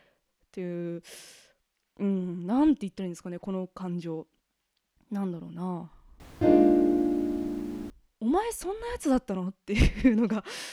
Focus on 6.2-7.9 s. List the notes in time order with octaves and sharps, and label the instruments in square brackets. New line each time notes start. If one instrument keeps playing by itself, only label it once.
[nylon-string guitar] G#3 A#3 D4 D#4 F4